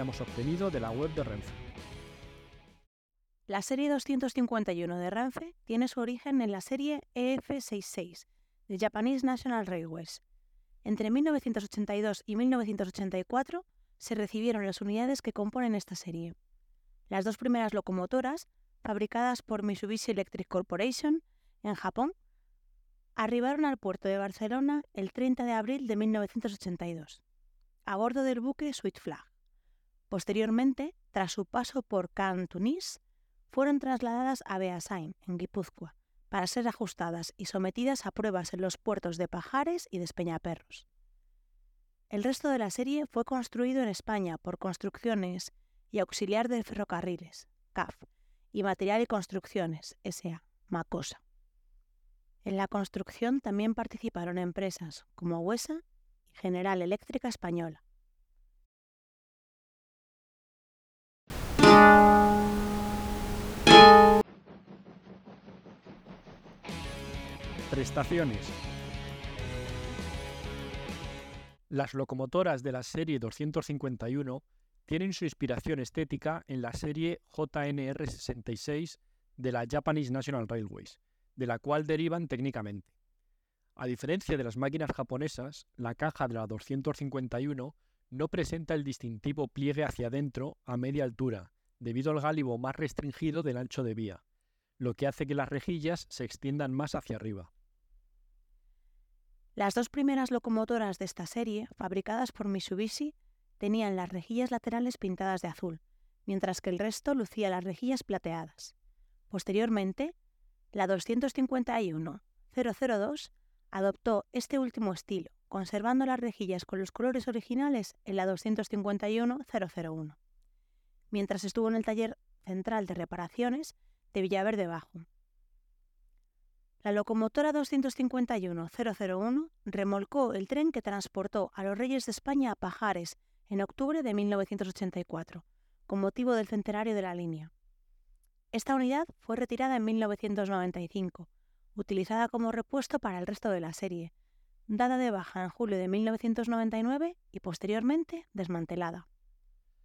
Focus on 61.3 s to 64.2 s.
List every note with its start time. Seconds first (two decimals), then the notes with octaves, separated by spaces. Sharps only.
61.59 G#3 D4
63.67 G#3 A4 G#5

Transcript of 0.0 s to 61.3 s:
hemos obtenido de la web de Renfe. La serie 251 de Renfe tiene su origen en la serie EF66 de Japanese National Railways. Entre 1982 y 1984 se recibieron las unidades que componen esta serie. Las dos primeras locomotoras fabricadas por Mitsubishi Electric Corporation en Japón, arribaron al puerto de Barcelona el 30 de abril de 1982, a bordo del buque Sweet Flag. Posteriormente, tras su paso por Cantunis, fueron trasladadas a Beasain, en Guipúzcoa, para ser ajustadas y sometidas a pruebas en los puertos de Pajares y de Espeñaperros. El resto de la serie fue construido en España por Construcciones y Auxiliar de Ferrocarriles, CAF, y Material y Construcciones, S.A., Macosa. En la construcción también participaron empresas como Huesa y General Eléctrica Española.